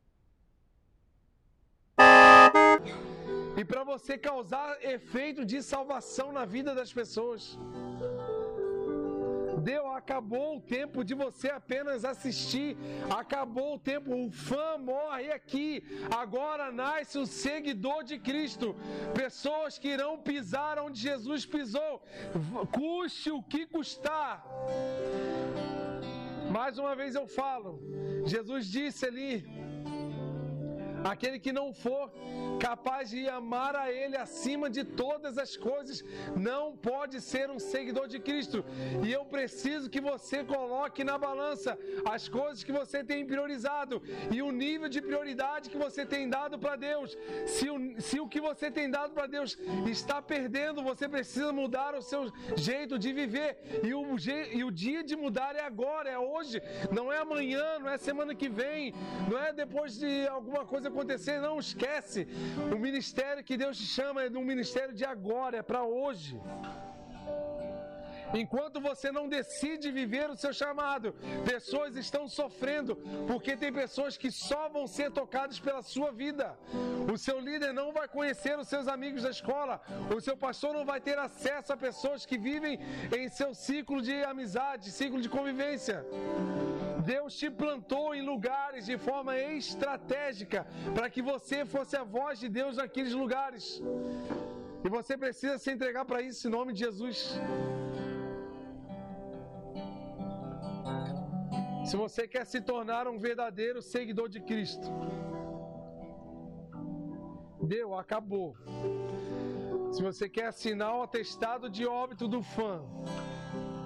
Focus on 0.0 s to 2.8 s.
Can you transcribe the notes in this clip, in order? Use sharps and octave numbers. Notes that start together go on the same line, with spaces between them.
C4 G#4 D5 D#5 A5 B5
D#4 G#4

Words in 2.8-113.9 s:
E para você causar efeito de salvação na vida das pessoas. Deu, acabou o tempo de você apenas assistir, acabou o tempo, o fã morre aqui. Agora nasce o seguidor de Cristo, pessoas que irão pisar onde Jesus pisou, custe o que custar. Mais uma vez eu falo, Jesus disse ali, Aquele que não for capaz de amar a Ele acima de todas as coisas, não pode ser um seguidor de Cristo. E eu preciso que você coloque na balança as coisas que você tem priorizado e o nível de prioridade que você tem dado para Deus. Se o, se o que você tem dado para Deus está perdendo, você precisa mudar o seu jeito de viver. E o, e o dia de mudar é agora, é hoje, não é amanhã, não é semana que vem, não é depois de alguma coisa acontecer, não esquece. O ministério que Deus te chama é um ministério de agora, é para hoje. Enquanto você não decide viver o seu chamado, pessoas estão sofrendo, porque tem pessoas que só vão ser tocadas pela sua vida. O seu líder não vai conhecer os seus amigos da escola, o seu pastor não vai ter acesso a pessoas que vivem em seu ciclo de amizade, ciclo de convivência. Deus te plantou em lugares de forma estratégica para que você fosse a voz de Deus naqueles lugares. E você precisa se entregar para isso em nome de Jesus. Se você quer se tornar um verdadeiro seguidor de Cristo, deu, acabou. Se você quer assinar o atestado de óbito do fã